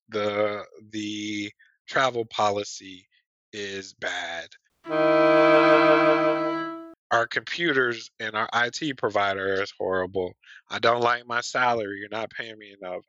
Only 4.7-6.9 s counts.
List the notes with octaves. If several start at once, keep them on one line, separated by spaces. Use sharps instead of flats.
D#3 E4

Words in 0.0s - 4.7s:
The the travel policy is bad